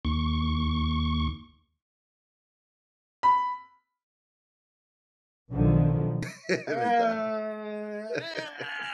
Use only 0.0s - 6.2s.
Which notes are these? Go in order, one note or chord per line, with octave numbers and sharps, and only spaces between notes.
D#2 C#6
B5
B1 D3 D#3 F3